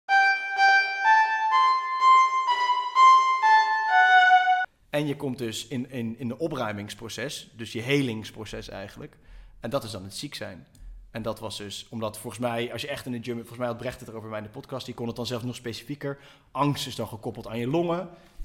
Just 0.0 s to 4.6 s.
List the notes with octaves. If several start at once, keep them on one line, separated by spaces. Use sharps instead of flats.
G5
G5
A5
C6
C6
B5
C6
A5
F#5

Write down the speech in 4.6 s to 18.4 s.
En je komt dus in, in, in de opruimingsproces. Dus je helingsproces eigenlijk. En dat is dan het ziek zijn. En dat was dus, omdat volgens mij, als je echt in de gym, volgens mij had Brecht het erover bij de podcast, die kon het dan zelfs nog specifieker. Angst is dan gekoppeld aan je longen,